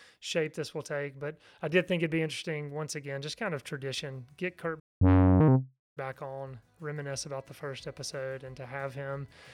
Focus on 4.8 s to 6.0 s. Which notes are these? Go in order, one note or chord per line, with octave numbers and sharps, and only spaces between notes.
F#2
D#3
C3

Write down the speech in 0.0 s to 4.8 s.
shape this will take. But I did think it'd be interesting, once again, just kind of tradition, get Kurt